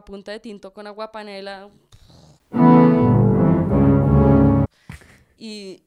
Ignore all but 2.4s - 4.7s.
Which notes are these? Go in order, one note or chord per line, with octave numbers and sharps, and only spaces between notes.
C#3 E3 A3 B3
G1 A#2
F2 E3
C#2 G2 C#3
D2 G#2 C#3 G3 C#4